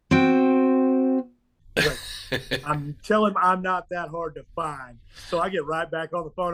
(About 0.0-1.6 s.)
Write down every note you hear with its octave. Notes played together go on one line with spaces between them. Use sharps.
C4 F#4 G5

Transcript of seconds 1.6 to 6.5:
Like, I'm telling him I'm not that hard to find. So I get right back on the phone.